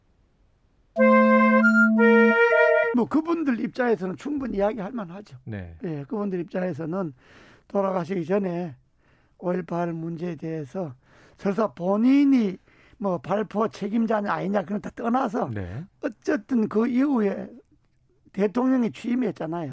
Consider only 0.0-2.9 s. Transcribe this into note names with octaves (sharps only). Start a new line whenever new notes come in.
A3 C5
F6
A#4
D#5 E5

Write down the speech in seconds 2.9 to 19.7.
뭐 그분들 입장에서는 충분히 이야기할 만하죠. 네. 예, 그분들 입장에서는 돌아가시기 전에 5.18 문제에 대해서 설사 본인이 뭐 발포 책임자냐 아니냐 그런 다 떠나서 네. 어쨌든 그 이후에 대통령이 취임했잖아요.